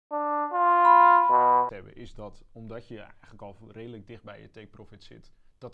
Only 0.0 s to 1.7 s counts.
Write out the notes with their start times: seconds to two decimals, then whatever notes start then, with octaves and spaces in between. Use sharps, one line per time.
0.12 D4
0.53 F4
0.85 B5
1.30 B2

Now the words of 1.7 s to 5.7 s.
hebben, is dat omdat je eigenlijk al redelijk dicht bij je take profit zit, dat